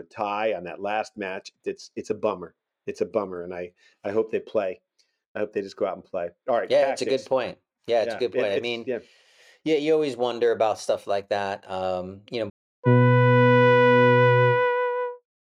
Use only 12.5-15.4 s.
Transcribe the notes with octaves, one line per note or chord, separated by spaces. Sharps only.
B2 B4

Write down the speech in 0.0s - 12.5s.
tie on that last match, it's it's a bummer. It's a bummer, and I I hope they play. I hope they just go out and play. All right, yeah, tactics. it's a good point. Yeah, it's yeah, a good point. It, I mean, yeah. Yeah, you always wonder about stuff like that, um, you know.